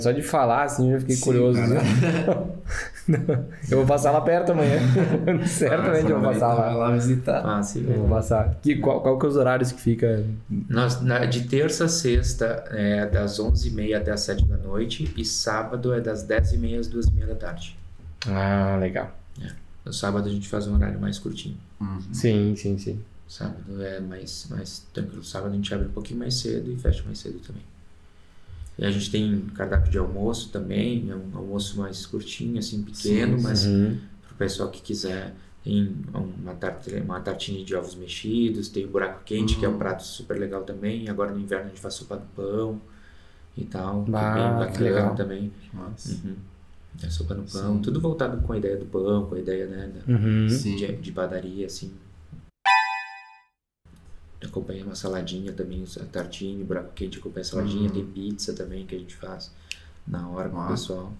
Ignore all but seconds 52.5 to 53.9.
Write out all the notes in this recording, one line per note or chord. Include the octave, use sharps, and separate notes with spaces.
G5 A5 B5 A6 B6 D#7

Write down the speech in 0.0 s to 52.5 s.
Só de falar, assim, eu fiquei Sim, curioso. Né? eu vou passar lá perto amanhã. Certamente eu vou passar lá. Vai lá visitar. Ah, sim. Eu vou passar. Que, qual, qual que é os horários que fica? Nós, na, de terça a sexta é das 11h30 até as 7 da noite e sábado é das 10h30 às 2h30 da tarde. Ah, legal. É. No sábado a gente faz um horário mais curtinho. Uhum. Sim, sim, sim. Sábado é mais, mais tranquilo. Sábado a gente abre um pouquinho mais cedo e fecha mais cedo também. E a gente tem cardápio de almoço também, é um almoço mais curtinho, assim, pequeno, sim, mas uhum. para o pessoal que quiser. Tem uma, tart, uma tartinha de ovos mexidos, tem o buraco quente, uhum. que é um uhum. prato super legal também. Agora no inverno a gente faz sopa do pão e tal. Bah, bem bacana legal. também. Uhum. É sopa no pão, Sim. tudo voltado com a ideia do pão, com a ideia né, da, uhum. de, de, padaria, assim.